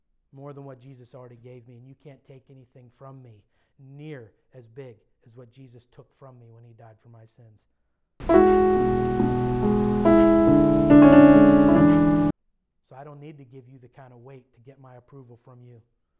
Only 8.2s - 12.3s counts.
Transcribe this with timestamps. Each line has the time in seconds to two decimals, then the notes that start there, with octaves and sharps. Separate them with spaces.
8.29 E4
8.34 G#3 F#4
8.77 B2
9.20 B2
9.62 G#3
10.05 G#3 E4
10.47 D3
10.90 D3 D4
11.02 C#4
11.12 D4
11.34 G#3
11.68 E4
11.75 E3 D4